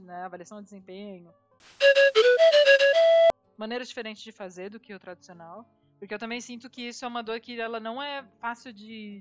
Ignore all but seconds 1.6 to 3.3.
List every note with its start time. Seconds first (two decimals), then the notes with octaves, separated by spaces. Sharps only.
1.81 C#5
1.95 C#5
2.15 A4
2.23 B4
2.38 E5
2.52 D5
2.65 C#5
2.79 C#5
2.94 E5